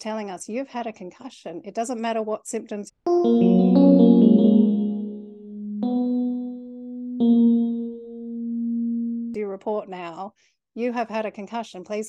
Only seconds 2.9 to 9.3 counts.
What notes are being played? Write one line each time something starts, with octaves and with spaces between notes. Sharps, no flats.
F4
A#3
F#3
B3
C#4
A#3
G#3
A#3
G#3
B3
A#3